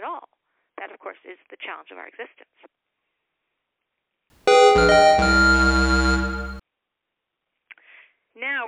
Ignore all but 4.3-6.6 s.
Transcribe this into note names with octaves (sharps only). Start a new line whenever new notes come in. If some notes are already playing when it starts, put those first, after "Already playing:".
G#4 B4 G5
A#1 F6
D#5 G5
C2 F6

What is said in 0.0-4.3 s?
all. That, of course, is the challenge of our existence.